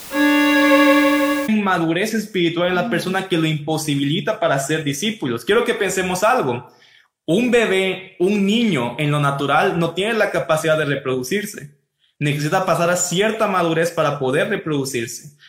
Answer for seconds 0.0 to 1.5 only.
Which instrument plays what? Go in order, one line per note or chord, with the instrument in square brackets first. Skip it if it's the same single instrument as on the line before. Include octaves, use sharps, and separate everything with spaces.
[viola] D4 C#5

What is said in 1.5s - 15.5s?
inmadurez espiritual en la persona que lo imposibilita para ser discípulos. Quiero que pensemos algo. Un bebé, un niño en lo natural no tiene la capacidad de reproducirse. Necesita pasar a cierta madurez para poder reproducirse.